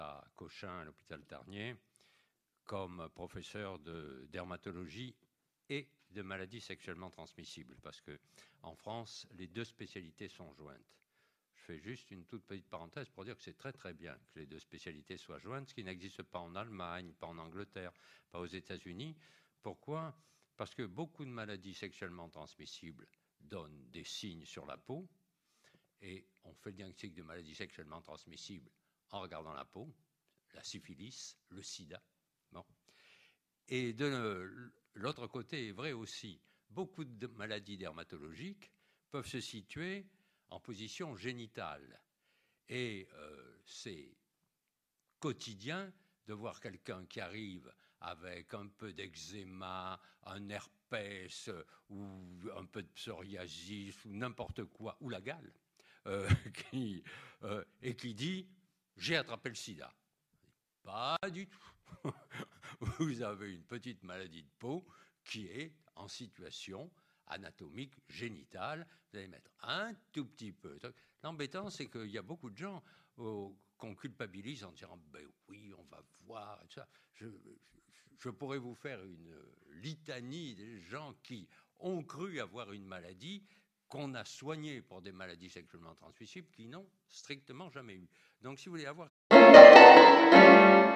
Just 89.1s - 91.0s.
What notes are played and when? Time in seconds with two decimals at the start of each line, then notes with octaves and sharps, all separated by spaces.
89.31 A3 A#3 C#4 F4
89.54 C4 D#4 E4 D5 D#5
89.75 B4 F#5 A5 A#5
89.96 E4 A#5
90.32 G3 A3 C4 C#4 F4